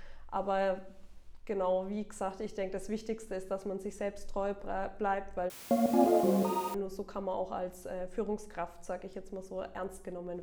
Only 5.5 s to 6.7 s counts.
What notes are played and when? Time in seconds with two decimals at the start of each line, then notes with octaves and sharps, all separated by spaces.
5.71 A#3 C#5 F5
5.93 C4 F4 D5 F5 G#5
6.06 F4 A4 D#5 F5
6.23 G3 F#4 C5
6.45 A#5 D#6